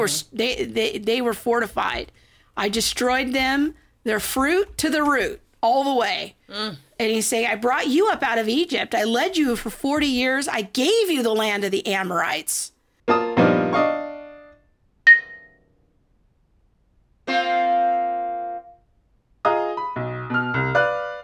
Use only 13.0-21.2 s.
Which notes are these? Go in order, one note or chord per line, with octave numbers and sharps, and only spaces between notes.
A#3 F4 A5 D#6
G2 A#2 F3 B3 D4 D#4
D4 D#5 F5 C#6
A#6
A#3 C4 F4
F4 G#4 D#5 A#5 D#6
B5
B1
B2 F6
C2
B4 D5 F5 F#6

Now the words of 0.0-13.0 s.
were they, they they were fortified. I destroyed them, their fruit to the root, all the way. Mm. And he's saying, I brought you up out of Egypt. I led you for 40 years. I gave you the land of the Amorites.